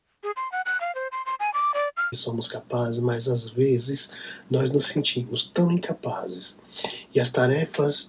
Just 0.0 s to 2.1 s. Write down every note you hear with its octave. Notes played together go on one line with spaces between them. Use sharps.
G#4
C6
F#5
F#6
F5
C5
C6
C6
G#5
D6
D5
F6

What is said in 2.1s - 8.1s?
somos capazes, mas às vezes nós nos sentimos tão incapazes e as tarefas